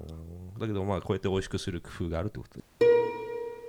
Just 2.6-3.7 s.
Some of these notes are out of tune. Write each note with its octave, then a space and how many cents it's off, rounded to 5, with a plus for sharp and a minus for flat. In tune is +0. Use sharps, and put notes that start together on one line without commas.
A#4 +30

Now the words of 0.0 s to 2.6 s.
だけどまあこうやって美味しくする工夫があるってこと。